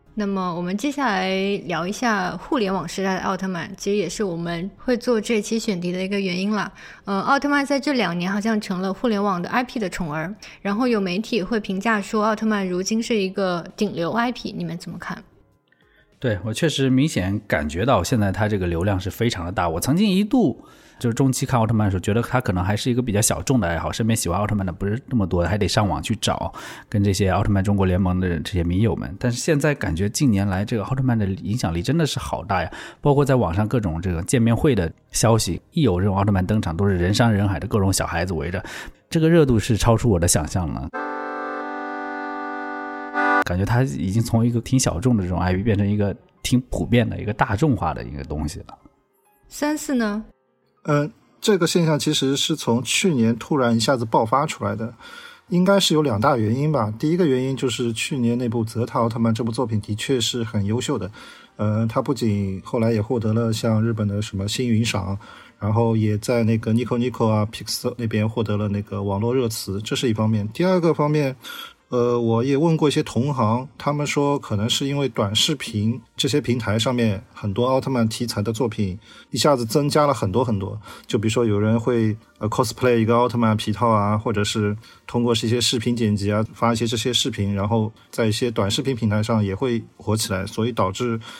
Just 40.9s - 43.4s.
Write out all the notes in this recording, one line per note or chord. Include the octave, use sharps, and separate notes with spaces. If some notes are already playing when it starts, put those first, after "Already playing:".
B3 D4 G4 A4 C5
B4